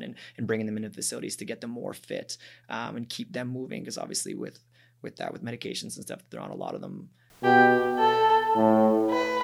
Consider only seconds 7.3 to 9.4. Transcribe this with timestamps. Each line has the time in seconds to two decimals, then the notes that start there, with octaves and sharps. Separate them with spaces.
7.43 B2 G4
7.99 A4
8.55 A2
9.10 B4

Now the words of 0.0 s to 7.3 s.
and, and bringing them into facilities to get them more fit um, and keep them moving. Because obviously with with that, with medications and stuff they're on, a lot of them,